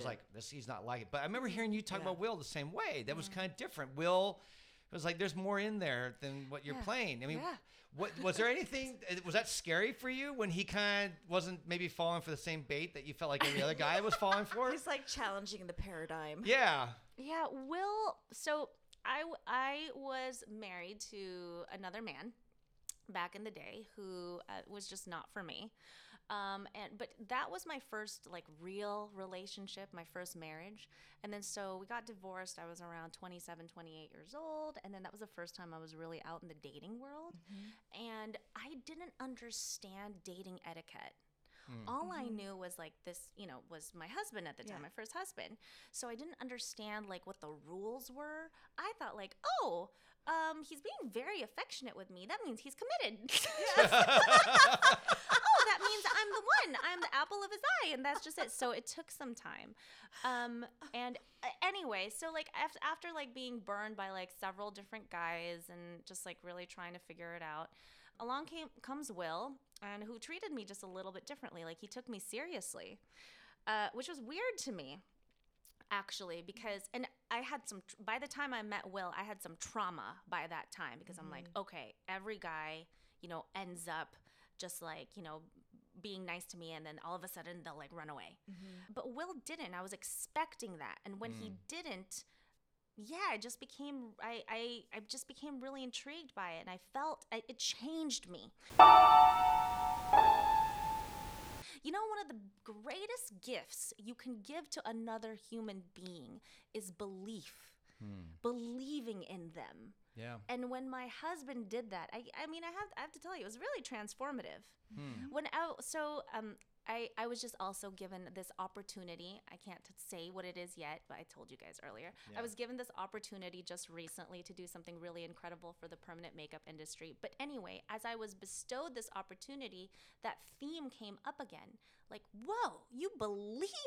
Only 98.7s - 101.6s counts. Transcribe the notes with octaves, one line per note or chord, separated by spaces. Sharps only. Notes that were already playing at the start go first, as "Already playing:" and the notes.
F#5 A5 A#5 D6 E6
G#5 A5